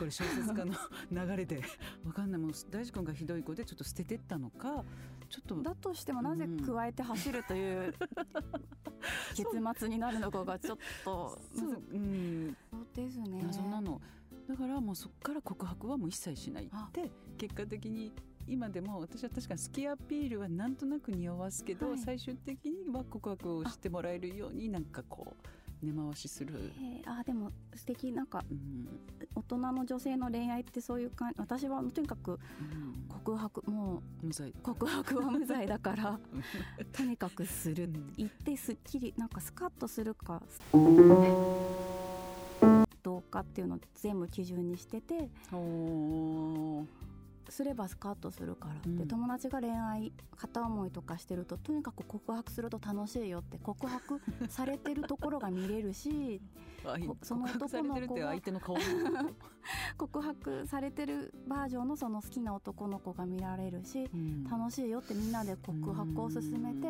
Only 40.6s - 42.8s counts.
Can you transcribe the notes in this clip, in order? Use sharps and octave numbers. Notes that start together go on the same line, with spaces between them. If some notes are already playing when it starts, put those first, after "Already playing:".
D#3
E3
F3
F#3
A3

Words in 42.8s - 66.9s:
どうかっていうのを全部基準にしてておーすればスカッとするから、うん。で友達が恋愛片思いとかしてるととにかく告白すると楽しいよって告白されてるところが見れるしその男の子は相手の顔。も告白されてるバージョンのその好きな男の子が見られるしうん。楽しいよってみんなで告白を進めて。